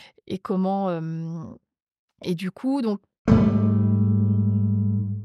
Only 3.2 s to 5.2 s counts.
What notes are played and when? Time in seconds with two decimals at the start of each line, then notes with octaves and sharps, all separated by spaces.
3.28 G#2 G3 A3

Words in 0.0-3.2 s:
et comment Et du coup, donc,